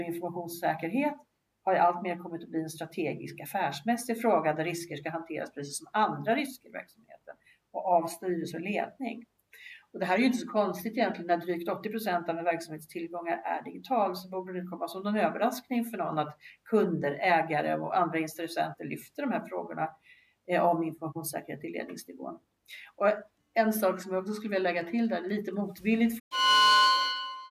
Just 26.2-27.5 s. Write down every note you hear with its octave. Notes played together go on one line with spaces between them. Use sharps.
C6 F#6